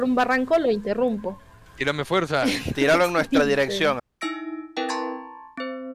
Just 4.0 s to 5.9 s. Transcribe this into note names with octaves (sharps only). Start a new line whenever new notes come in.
D#4 E4 E5 E6 A#6 D7
C4 E4 A#4 B4 E5 G5
A5 A#5 C6 C#6 G#6 A6
C4 C5